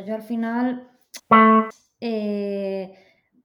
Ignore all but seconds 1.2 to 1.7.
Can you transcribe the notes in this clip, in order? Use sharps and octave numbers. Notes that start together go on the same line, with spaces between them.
A3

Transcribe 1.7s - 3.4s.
Eh